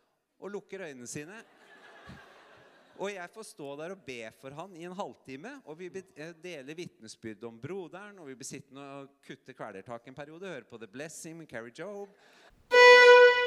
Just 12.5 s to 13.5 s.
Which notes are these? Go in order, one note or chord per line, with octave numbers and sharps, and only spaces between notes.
B4